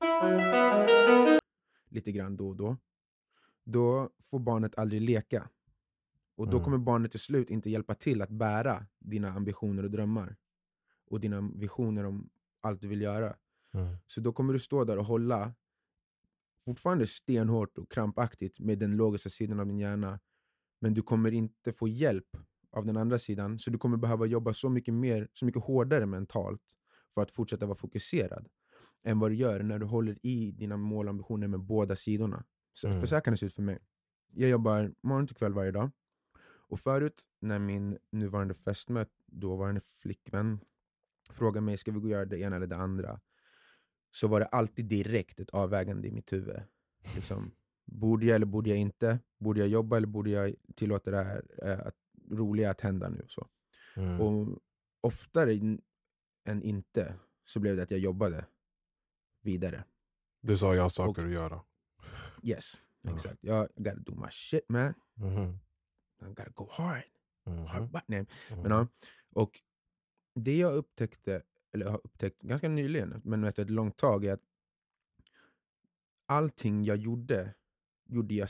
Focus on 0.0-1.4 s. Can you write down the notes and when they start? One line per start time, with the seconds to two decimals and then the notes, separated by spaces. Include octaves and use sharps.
0.02 E4
0.21 F#3
0.39 E5
0.53 B3
0.71 G#3
0.87 A#4
1.07 B3
1.25 D#4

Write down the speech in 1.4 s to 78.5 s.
lite grann då och då, då får barnet aldrig leka. Och då Mm. kommer barnet till slut inte hjälpa till att bära dina ambitioner och drömmar och dina visioner om allt du vill göra. Mm. Så då kommer du stå där och hålla fortfarande stenhårt och krampaktigt med den logiska sidan av din hjärna. Men du kommer inte få hjälp av den andra sidan. Så du kommer behöva jobba så mycket mer, så mycket hårdare mentalt för att fortsätta vara fokuserad än vad du gör när du håller i dina mål och ambitioner med båda sidorna. Så, Mm. Det se ut för mig. Jag jobbar morgon till kväll varje dag. Och förut när min nuvarande fästmö, dåvarande flickvän, frågade mig ska vi gå och göra det ena eller det andra så var det alltid direkt ett avvägande i mitt huvud. Liksom, borde jag eller borde jag inte? Borde jag jobba eller borde jag tillåta det här eh, att, roliga att hända nu? Så. Mm. Och oftare än inte så blev det att jag jobbade vidare. Du sa jag har saker Och- att göra. Yes, Ja. exakt. Jag gotta do my shit man. Mhm. I gotta go hard. Mhm. hard butt name. Mhm. Men, och det jag upptäckte, eller har upptäckt ganska nyligen, men efter ett långt tag, är att allting jag gjorde, gjorde jag